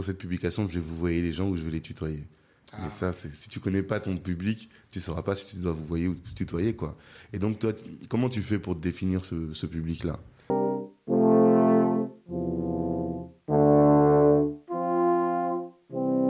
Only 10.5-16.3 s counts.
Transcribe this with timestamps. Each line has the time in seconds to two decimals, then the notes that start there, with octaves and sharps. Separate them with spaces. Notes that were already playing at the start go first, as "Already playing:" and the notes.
Already playing: C3 G3 D4 G4 A#4
11.08 C3 F3 A3
12.29 E2 C3 F3
13.50 D2 D3 A3 D4
14.71 F3 C4 F4
15.91 C3 E3 G3 C4